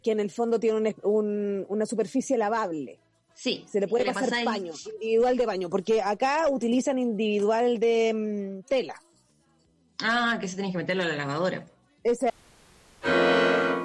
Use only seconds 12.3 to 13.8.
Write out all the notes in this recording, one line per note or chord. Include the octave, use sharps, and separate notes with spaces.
F2 D#3 A3 A#3 C#4 F4 B4 D#5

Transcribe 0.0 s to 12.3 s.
que en el fondo tiene un un- una superficie lavable. Sí. Se le puede le pasar pasáis- paño, individual de baño, porque acá utilizan individual de mm, tela. Ah, que se tenés que meterlo a la lavadora. Ese